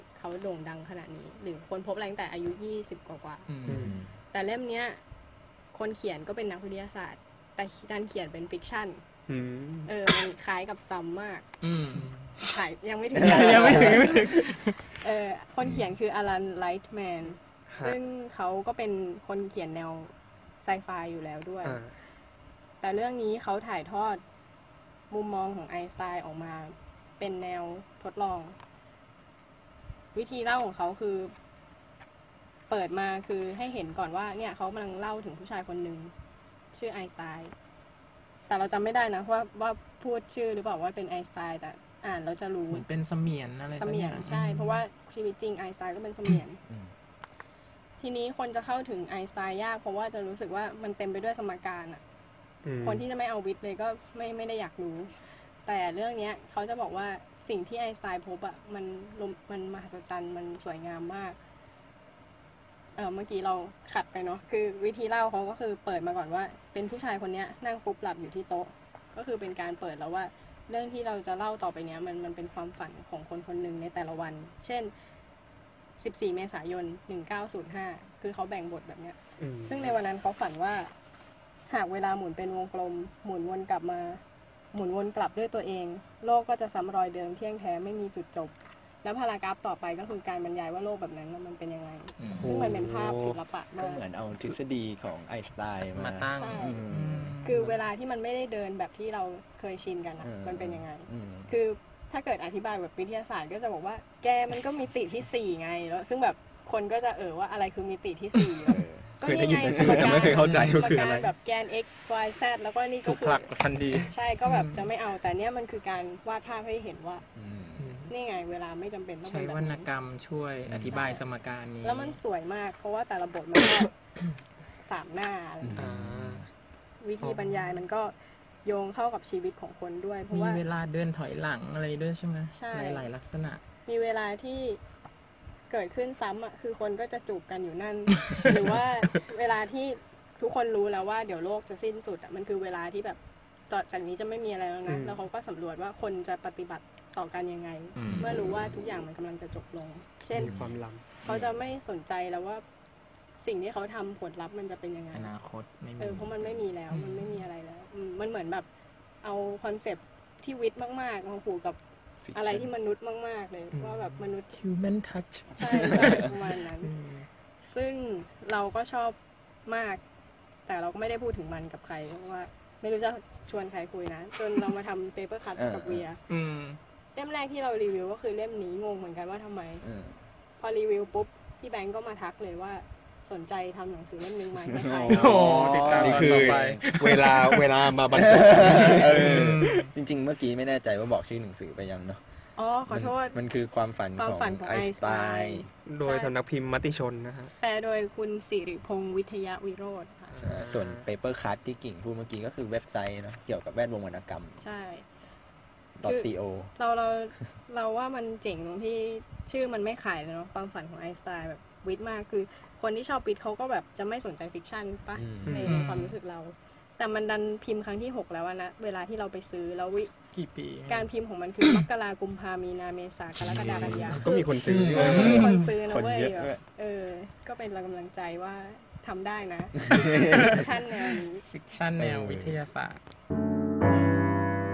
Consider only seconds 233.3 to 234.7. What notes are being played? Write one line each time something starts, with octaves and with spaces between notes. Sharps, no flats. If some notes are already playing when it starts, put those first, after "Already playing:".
Already playing: F#2 D3 F#3 A3 D4
G2 E3 G3 C#4